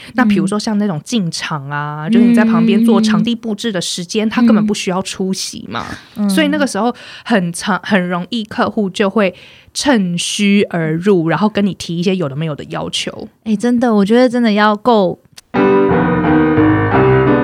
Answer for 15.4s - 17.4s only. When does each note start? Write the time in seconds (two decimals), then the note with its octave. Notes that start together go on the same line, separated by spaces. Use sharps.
15.54 D3 G3 B3
15.89 F1 D#2 D#3 B3
16.23 D#2 D#3 B3
16.57 G#1 G#2 D#3
16.91 C2 C3 G3
17.25 D3 G#3 B3 D4